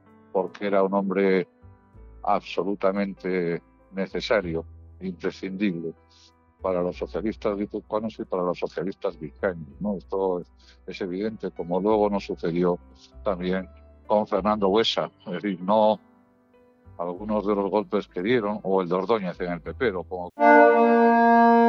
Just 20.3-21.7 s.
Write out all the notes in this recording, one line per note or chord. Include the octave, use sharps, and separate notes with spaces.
A#3 D4
A#3
A#3